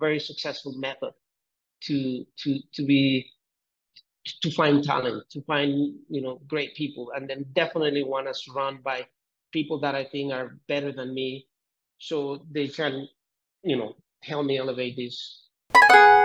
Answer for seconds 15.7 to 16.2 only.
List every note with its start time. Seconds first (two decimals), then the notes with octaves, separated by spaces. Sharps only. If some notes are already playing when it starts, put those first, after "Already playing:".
15.75 B5
15.82 G#5
15.89 B3 G#4 F#5